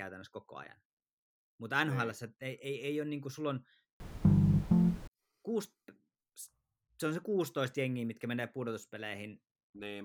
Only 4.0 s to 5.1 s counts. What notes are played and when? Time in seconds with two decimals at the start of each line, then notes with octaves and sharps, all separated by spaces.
4.24 G1 G2 D3 E3 G3
4.71 F3 A3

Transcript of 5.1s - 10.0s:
kuusi, se on se 16 jengiä, mitkä menee pudotuspeleihin. Niin,